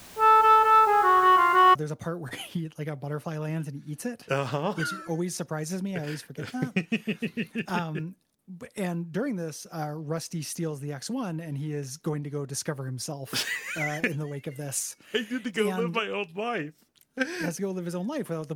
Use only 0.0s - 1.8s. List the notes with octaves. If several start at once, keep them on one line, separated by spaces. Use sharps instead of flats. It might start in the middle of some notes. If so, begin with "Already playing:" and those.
A4
A4
A4
G#4
F#4
F#4
F4
F#4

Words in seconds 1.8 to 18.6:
there's a part where he, like a butterfly lands and he eats it, which always surprises me. I always forget that. um, and during this, uh, Rusty steals the X1 and he is going to go discover himself uh, in the wake of this. I need to go And- live my own life. He has to go live his own life without the